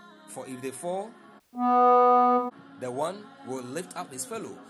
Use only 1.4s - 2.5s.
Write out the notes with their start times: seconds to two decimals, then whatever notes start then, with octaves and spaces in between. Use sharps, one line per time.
1.56 B3